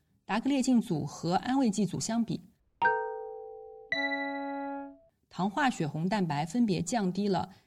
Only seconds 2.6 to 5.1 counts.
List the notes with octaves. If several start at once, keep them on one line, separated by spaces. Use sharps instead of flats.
A4 B4 G5 A#5 G6
C#4 E5 B6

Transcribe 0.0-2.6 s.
达格列净组和安慰剂组相比，